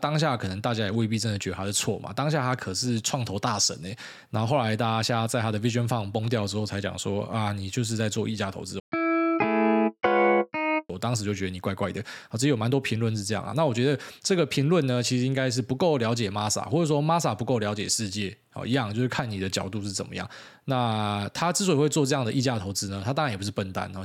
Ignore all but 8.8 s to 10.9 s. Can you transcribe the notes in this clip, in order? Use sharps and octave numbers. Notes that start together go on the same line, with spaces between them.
E4
A3 E4 G#4
G#3 F4 B4 C#5 F#5
D#4